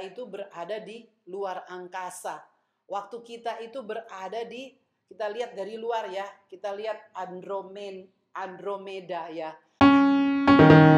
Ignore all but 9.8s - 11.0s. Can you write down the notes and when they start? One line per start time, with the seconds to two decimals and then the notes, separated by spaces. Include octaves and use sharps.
9.81 C#4
10.47 C#4
10.59 D#3
10.70 D#3